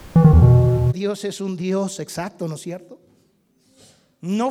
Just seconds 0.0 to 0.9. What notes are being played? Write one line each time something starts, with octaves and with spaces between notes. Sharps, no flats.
E3
D#3
E2
B2